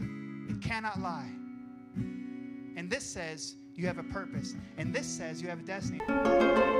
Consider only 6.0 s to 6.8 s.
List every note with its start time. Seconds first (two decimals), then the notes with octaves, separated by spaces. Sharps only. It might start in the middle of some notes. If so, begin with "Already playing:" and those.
Already playing: A4
6.08 C#4
6.25 F4 C#5
6.40 C#4 C5
6.56 A4 C5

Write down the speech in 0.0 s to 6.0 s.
It cannot lie. And this says you have a purpose. And this says you have a destiny.